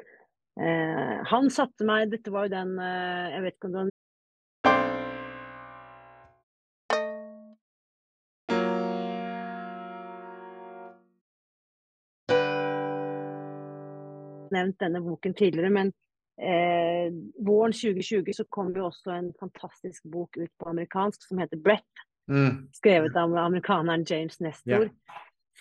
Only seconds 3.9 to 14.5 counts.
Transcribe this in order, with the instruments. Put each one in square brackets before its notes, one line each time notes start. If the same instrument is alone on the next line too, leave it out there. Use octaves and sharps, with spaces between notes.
[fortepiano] B1 C4 D4 G5 C6 D6
[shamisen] A3 D#5
[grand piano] F#3 A#3 F4
[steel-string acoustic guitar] D3 G3 B4 G5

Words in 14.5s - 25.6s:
nevnt denne boken tidligere, men eh, våren 2020 så kom jo også en fantastisk bok ut på amerikansk som heter 'Brett'. Mm. Skrevet av amerikaneren James Nestor. Yeah.